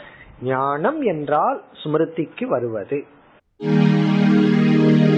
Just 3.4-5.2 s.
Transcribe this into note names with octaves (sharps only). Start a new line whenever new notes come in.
D#3 G3 A#3 D#4 G#4